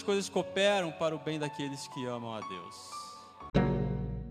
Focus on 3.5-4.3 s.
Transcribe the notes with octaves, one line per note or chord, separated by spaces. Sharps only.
A#1 C#3 F#3 A#3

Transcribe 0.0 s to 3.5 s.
coisas cooperam para o bem daqueles que amam a Deus.